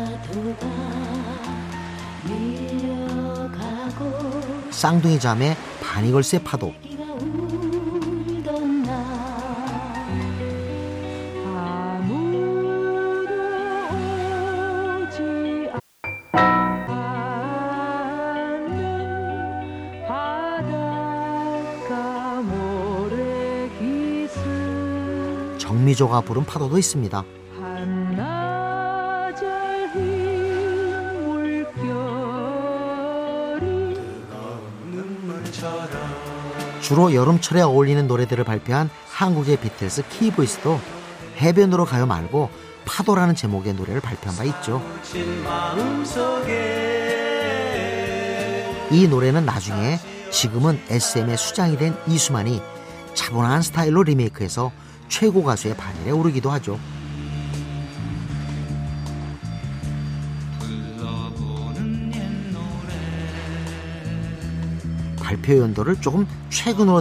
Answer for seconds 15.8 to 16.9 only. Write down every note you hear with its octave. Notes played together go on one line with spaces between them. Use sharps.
D7
B1 F#5 B5 E6 A#6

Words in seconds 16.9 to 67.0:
정미조가 부른 파도도 있습니다. 주로 여름철에 어울리는 노래들을 발표한 한국의 비틀스 키보이스도 해변으로 가요 말고 파도라는 제목의 노래를 발표한 바 있죠. 이 노래는 나중에 지금은 SM의 수장이 된 이수만이 차분한 스타일로 리메이크해서 최고 가수의 반열에 오르기도 하죠. 발표 연도를 조금 최근으로